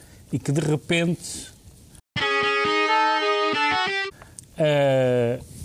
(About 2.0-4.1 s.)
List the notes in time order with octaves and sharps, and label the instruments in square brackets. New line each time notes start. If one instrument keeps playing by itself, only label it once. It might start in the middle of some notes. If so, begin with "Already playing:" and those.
[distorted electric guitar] D4
[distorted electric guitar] C#4 [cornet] G#4
[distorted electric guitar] C#4
D#4
[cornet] A4
G#4
[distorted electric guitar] D4 [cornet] A4
[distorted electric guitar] F#4
G4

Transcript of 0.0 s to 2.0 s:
e que de repente